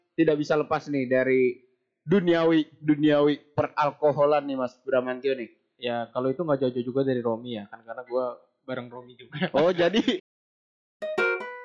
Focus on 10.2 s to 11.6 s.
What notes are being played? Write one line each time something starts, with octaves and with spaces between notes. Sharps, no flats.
D#5
F#4 A#4 C5
B4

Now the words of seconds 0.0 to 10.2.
tidak bisa lepas nih dari duniawi duniawi peralkoholan nih Mas Bramantio nih. Ya kalau itu nggak jauh-jauh juga dari Romi ya kan karena gue bareng Romi juga. oh jadi